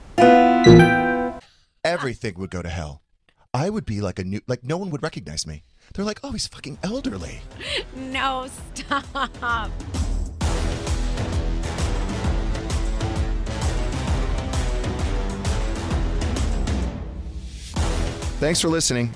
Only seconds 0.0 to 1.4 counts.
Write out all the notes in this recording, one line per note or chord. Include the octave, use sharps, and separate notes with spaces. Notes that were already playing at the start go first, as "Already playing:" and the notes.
B3 E4 F4
A1 A#2 B6
G5